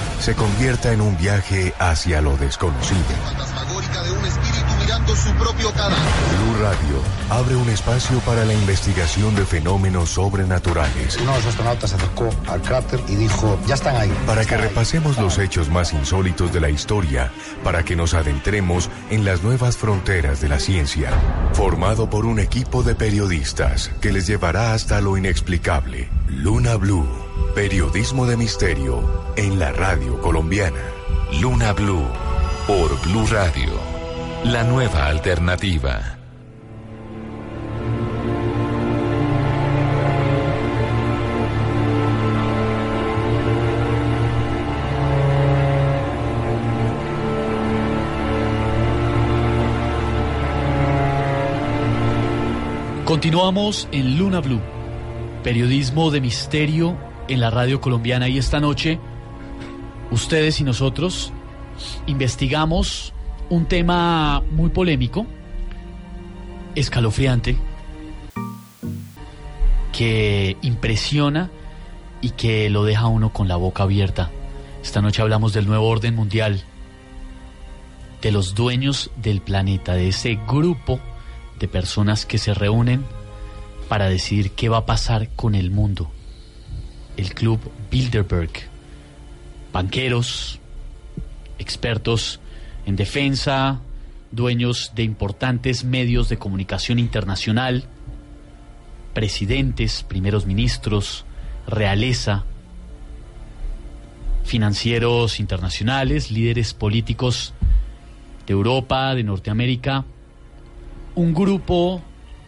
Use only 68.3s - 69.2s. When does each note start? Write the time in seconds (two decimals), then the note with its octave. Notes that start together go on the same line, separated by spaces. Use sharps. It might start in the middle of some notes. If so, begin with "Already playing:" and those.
68.36 A#2 G3 A#3 A#5 D6
68.83 G2 D3 F3 A#3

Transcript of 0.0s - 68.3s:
se convierta en un viaje hacia lo desconocido. Fantasmagórica de un mirando su propio cadáver. Blue Radio abre un espacio para la investigación de fenómenos sobrenaturales. Uno de los astronautas se acercó al cráter y dijo, ya están ahí. Para que repasemos los hechos más insólitos de la historia, para que nos adentremos en las nuevas fronteras de la ciencia. Formado por un equipo de periodistas que les llevará hasta lo inexplicable. Luna Blue, periodismo de misterio en la radio colombiana. Luna Blue, por Blue Radio. La nueva alternativa. Continuamos en Luna Blue, periodismo de misterio en la radio colombiana y esta noche ustedes y nosotros investigamos un tema muy polémico, escalofriante,